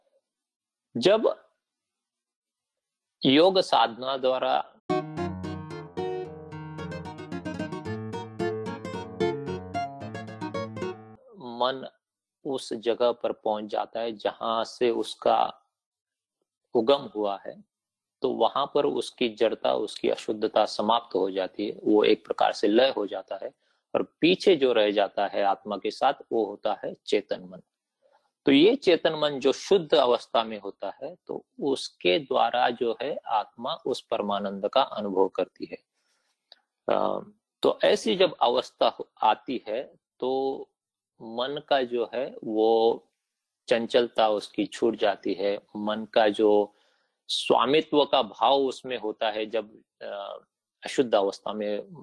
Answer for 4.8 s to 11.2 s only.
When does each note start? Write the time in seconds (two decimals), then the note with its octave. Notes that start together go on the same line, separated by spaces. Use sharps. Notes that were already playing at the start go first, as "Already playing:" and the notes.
4.90 D#3 D#4 F#4
5.17 F#2 C#4 F4
5.44 D#3 D#4 F#4
5.70 F2 F4 A4
5.97 D#3 F#4 A#4
6.25 F2
6.52 D#3
6.78 F2 A#4 C#5
6.91 C5 D#5
7.05 D#3 F#4 A#4
7.18 D#4 F#4
7.32 F2 C#4 F4
7.45 C4 D#4
7.54 C#4
7.59 D#3 C4 D#4
7.72 D#4 F#4
7.85 A2 F4 A4
8.13 A2 F#4 A#4
8.39 A2 F4 A4
8.66 A2 A#3 C#4
8.85 C5
8.93 F#2 F#4 A#4
9.20 C#3 F4 A4
9.46 F#2 F#4 A#4
9.74 C#3 C#5 F5
10.00 A2 C5 D#5
10.14 C#5 F5
10.27 A2 C#5 F5
10.41 D#4 F#4
10.54 A2 A#4 C#5
10.76 C5
10.81 A2 F#4 A#4